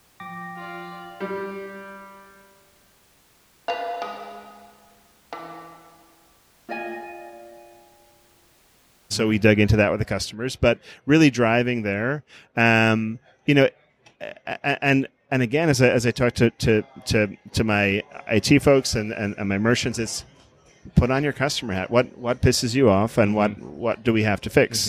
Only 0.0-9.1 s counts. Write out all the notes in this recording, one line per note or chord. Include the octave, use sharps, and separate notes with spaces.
F3 G5 D6 A#6
F4 D5
G3
B4 F5
G#3
E3
F4 D5 D#5 G#5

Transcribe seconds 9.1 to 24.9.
so we dug into that with the customers. But really driving there, um, you know, and and again, as I, as I talk to to to, to my IT folks and, and, and my merchants, it's put on your customer hat. What what pisses you off, and what mm-hmm. what do we have to fix?